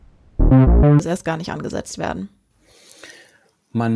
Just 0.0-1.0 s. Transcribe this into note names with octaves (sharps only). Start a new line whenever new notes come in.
D#1
C3
A#1
D3